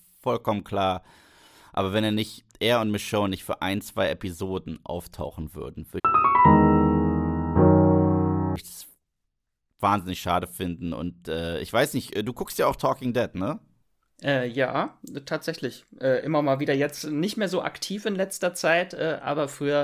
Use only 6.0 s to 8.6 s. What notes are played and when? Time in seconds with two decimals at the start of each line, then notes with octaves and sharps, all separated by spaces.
6.05 E6
6.14 D#6
6.24 C#6
6.35 B5
6.45 E2 D#3 G#3 A#5
7.56 F#2 D#3 F#3 C#4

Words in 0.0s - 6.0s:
vollkommen klar. Aber wenn er nicht, er und Michonne nicht für ein, zwei Episoden auftauchen würden, würde